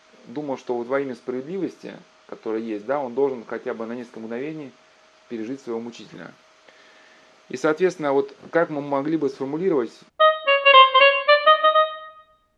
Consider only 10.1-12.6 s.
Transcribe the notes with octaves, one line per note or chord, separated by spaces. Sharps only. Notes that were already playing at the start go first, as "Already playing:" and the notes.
D#5
C#5
C#5
C5
C5
C#5
D5
D#5
D#5
D#5